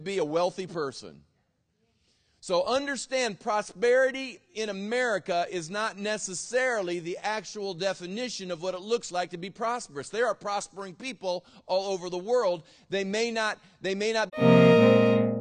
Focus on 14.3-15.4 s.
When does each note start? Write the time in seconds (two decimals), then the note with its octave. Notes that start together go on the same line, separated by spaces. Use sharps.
14.38 C3 F3 A#3 A#4 D#5
14.77 A#2 G#3 C4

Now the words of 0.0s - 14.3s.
be a wealthy person. So understand prosperity in America is not necessarily the actual definition of what it looks like to be prosperous. There are prospering people all over the world. They may not, they may not